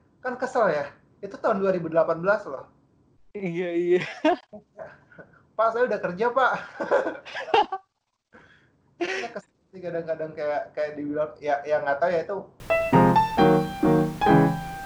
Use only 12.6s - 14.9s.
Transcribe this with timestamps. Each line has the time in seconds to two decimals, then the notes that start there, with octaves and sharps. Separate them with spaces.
12.70 E5
12.92 C3 F3 G#3 A#5
13.16 A5
13.37 D#3 F#3 A#3 G5
13.83 D#3 F#3 A#3
14.21 G#5
14.26 C#3 E3 G#3 G5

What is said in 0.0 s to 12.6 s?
Kan kesel ya itu tahun 2018 loh. Iya iya. Pak saya udah kerja pak. Kadang-kadang kayak kayak dibilang ya yang nggak tahu ya itu